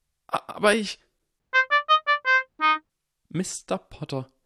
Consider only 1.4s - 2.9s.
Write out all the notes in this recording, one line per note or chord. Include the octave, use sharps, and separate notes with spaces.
C5
D5
D#5
D5
C5
D#4